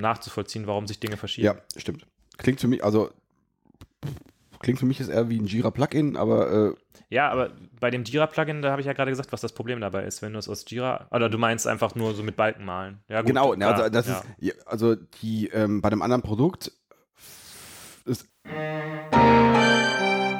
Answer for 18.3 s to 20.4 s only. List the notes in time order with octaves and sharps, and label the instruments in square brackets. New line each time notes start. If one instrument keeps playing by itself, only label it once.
[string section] D#3
[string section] D#2 G#3 [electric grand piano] C3 C4 [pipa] G3 A#4 [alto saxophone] A#3
[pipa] G#3 G#4 A4 [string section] D5 G6
[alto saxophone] G3 [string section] G5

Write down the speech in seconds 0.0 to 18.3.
nachzuvollziehen, warum sich Dinge verschieben. Ja, stimmt. Klingt für mich, also klingt für mich ist eher wie ein Jira-Plugin, aber äh, Ja, aber bei dem Jira-Plugin, da habe ich ja gerade gesagt, was das Problem dabei ist, wenn du es aus Jira, oder du meinst einfach nur so mit Balken malen. Ja, gut, genau, ne, klar, also das ja. ist, ja, also die ähm, bei dem anderen Produkt ist,